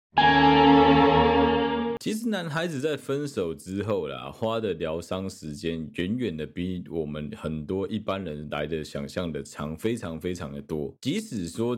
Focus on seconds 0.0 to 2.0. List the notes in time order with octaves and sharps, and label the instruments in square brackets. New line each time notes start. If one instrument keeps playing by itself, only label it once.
[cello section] D#2 C#4 A4 [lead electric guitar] A#3 [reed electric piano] G#5